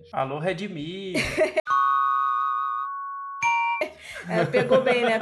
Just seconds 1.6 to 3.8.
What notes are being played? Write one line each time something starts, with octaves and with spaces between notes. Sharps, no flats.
C#6 D#6 F#6
A#5 D7